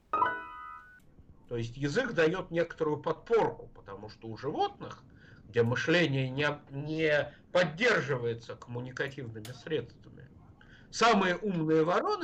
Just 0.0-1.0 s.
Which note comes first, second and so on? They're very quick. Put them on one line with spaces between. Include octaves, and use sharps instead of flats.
D#6 E6 B5 F#6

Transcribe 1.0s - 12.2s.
То есть язык дает некоторую подпорку, потому что у животных, где мышление не, не поддерживается коммуникативными средствами, Самые умные вороны,